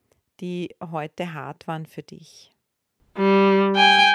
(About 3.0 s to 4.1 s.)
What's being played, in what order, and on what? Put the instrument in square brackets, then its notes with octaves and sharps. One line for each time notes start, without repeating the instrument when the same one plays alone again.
[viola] G3
G5 G#5